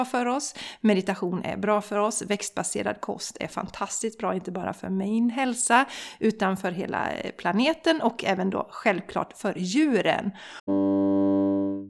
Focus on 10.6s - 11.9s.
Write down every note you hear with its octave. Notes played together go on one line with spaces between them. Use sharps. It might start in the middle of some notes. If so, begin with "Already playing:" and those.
G2